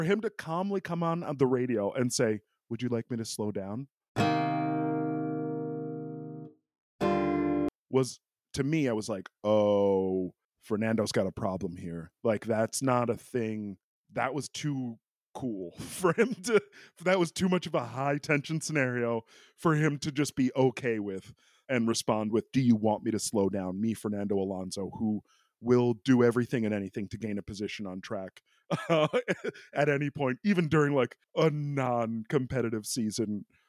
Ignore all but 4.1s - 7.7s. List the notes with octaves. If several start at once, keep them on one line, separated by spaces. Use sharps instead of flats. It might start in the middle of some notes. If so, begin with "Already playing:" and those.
C3 D#3 A#3
D#2 D3 G3 D4 F4